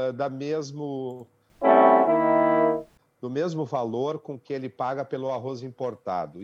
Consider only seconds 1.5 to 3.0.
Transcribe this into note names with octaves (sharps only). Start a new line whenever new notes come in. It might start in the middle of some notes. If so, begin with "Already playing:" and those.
G3 A3 C4 C#4 E4 F#4
D#3 A#3 E4